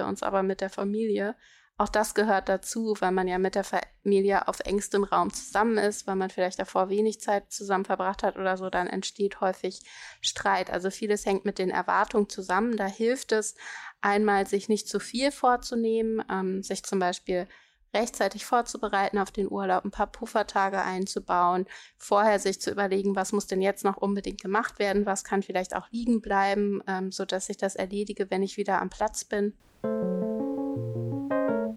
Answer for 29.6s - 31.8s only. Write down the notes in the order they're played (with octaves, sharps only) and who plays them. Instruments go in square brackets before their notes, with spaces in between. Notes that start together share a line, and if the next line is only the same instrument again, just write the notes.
[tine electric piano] A3 A4 C5
F#3
A3
C#4
C#4
A#2
A#2
C#4
C#4 C5 D#5
A3 A#4 C#5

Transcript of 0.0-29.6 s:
wir uns aber mit der Familie, auch das gehört dazu, weil man ja mit der Familie auf engstem Raum zusammen ist, weil man vielleicht davor wenig Zeit zusammen verbracht hat oder so, dann entsteht häufig Streit. Also vieles hängt mit den Erwartungen zusammen. Da hilft es einmal, sich nicht zu viel vorzunehmen, ähm, sich zum Beispiel rechtzeitig vorzubereiten auf den Urlaub, ein paar Puffertage einzubauen, vorher sich zu überlegen, was muss denn jetzt noch unbedingt gemacht werden, was kann vielleicht auch liegen bleiben, ähm, so dass ich das erledige, wenn ich wieder am Platz bin